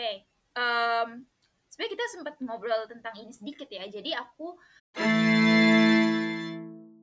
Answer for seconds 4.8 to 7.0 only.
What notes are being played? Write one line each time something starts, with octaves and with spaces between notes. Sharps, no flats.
E3 A3 E4 A6 C7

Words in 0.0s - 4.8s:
Okay. Um, sebenarnya kita sempat ngobrol tentang ini sedikit ya. Jadi aku